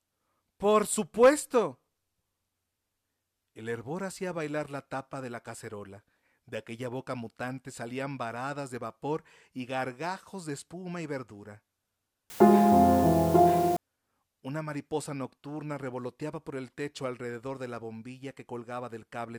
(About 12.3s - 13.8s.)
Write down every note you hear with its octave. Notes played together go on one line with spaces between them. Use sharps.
G#3 F4 F5
F2
E3
F3 F4 F5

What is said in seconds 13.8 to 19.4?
Una mariposa nocturna revoloteaba por el techo alrededor de la bombilla que colgaba del cable